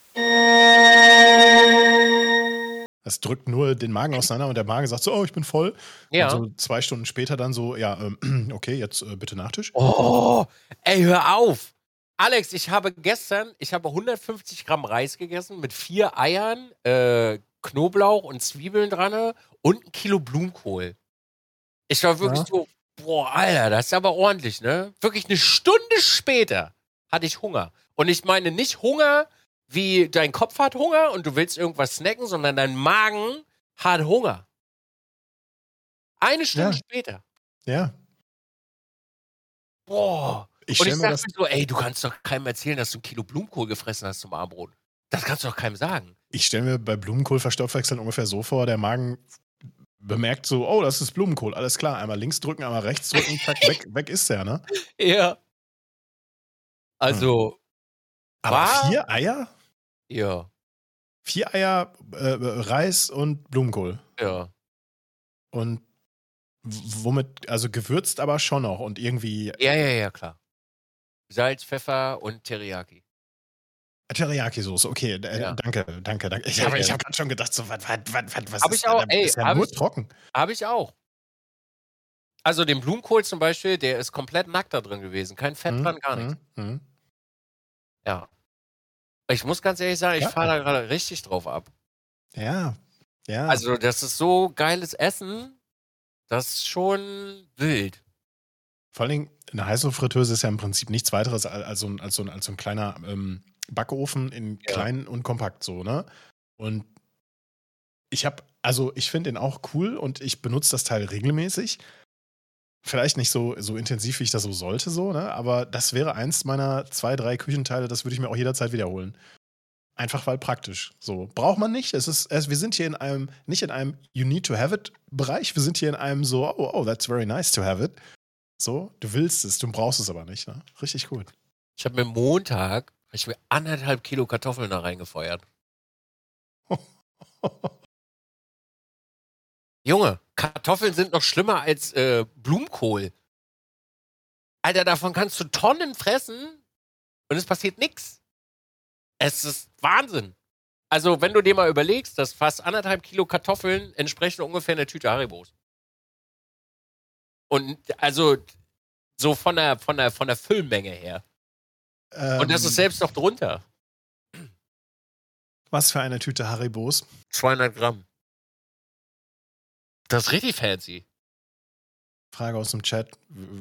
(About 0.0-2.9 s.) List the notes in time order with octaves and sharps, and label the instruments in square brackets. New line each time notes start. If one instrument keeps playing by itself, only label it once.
[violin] A#3 A#6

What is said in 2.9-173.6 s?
Das drückt nur den Magen auseinander und der Magen sagt so, oh, ich bin voll. Ja. Und so zwei Stunden später dann so, ja, ähm, okay, jetzt äh, bitte Nachtisch. Oh, ey, hör auf. Alex, ich habe gestern, ich habe 150 Gramm Reis gegessen mit vier Eiern, äh, Knoblauch und Zwiebeln dran und ein Kilo Blumenkohl. Ich war wirklich ja. so, boah, Alter, das ist aber ordentlich, ne? Wirklich eine Stunde später hatte ich Hunger. Und ich meine nicht Hunger, wie dein Kopf hat Hunger und du willst irgendwas snacken, sondern dein Magen hat Hunger. Eine Stunde Ja. später. Ja. Boah. Ich Und stelle ich das, mir so, ey, du kannst doch keinem erzählen, dass du ein Kilo Blumenkohl gefressen hast zum Abendbrot. Das kannst du doch keinem sagen. ich stell mir bei Blumenkohlverstoffwechseln ungefähr so vor, der Magen bemerkt so, oh, das ist Blumenkohl, alles klar, einmal links drücken, einmal rechts drücken, zack, weg, weg ist der, ne? Ja. Also, Aber War- vier Eier? Ja, Vier Eier, äh, Reis und Blumenkohl. ja. Und womit, also gewürzt aber schon noch und irgendwie Ja, ja, ja, klar. Salz, Pfeffer und Teriyaki. Teriyaki-Soße, okay, äh, Ja. danke, danke, danke. Ich habe ja. hab gerade schon gedacht, so, was, was, was, was, was Hab ist ich auch, Da ey, ist ja hab nur ich- trocken. Habe ich auch. Also den Blumenkohl zum Beispiel, der ist komplett nackt da drin gewesen. Kein Fett Hm, dran, gar nichts. hm, hm. Ja. Ich muss ganz ehrlich sagen, ich Ja. fahre da gerade richtig drauf ab. Ja, ja. Also, das ist so geiles Essen, das ist schon wild. Vor allen Dingen, eine Heißluftfritteuse ist ja im Prinzip nichts weiteres als, als, so, ein, als, so, ein, als so ein kleiner ähm, Backofen in Ja. klein und kompakt so, ne? Und ich habe, also ich finde den auch cool und ich benutze das Teil regelmäßig. Vielleicht nicht so, so intensiv, wie ich das so sollte, so, ne? Aber das wäre eins meiner zwei, drei Küchenteile, das würde ich mir auch jederzeit wiederholen. Einfach weil praktisch. So. Braucht man nicht. Es ist, es, wir sind hier in einem, nicht in einem You need to have it Bereich, wir sind hier in einem so, oh, oh, that's very nice to have it. So, du willst es, du brauchst es aber nicht, ne? Richtig gut. Ich habe mir Montag, ich mir anderthalb Kilo Kartoffeln da reingefeuert. Junge, Kartoffeln sind noch schlimmer als äh, Blumenkohl. Alter, davon kannst du Tonnen fressen und es passiert nichts. Es ist Wahnsinn. Also, wenn du dir mal überlegst, dass fast anderthalb Kilo Kartoffeln entsprechen ungefähr einer Tüte Haribos. Und also so von der, von der, von der Füllmenge her. Und das Ähm, ist selbst noch drunter. Was für eine Tüte Haribos. 200 Gramm. Das ist richtig fancy. Frage aus dem Chat.